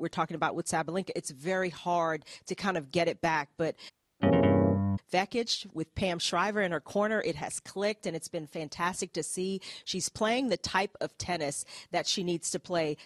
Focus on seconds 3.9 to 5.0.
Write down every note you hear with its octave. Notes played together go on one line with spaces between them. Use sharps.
E2 G2 C3 E3 A#3 C#4
F2
G2